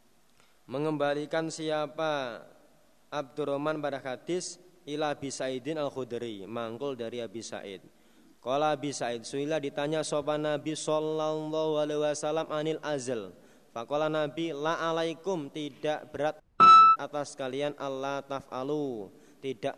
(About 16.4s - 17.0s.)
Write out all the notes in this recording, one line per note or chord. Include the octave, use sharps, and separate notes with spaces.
E6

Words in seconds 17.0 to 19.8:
atas kalian Allah taf'alu tidak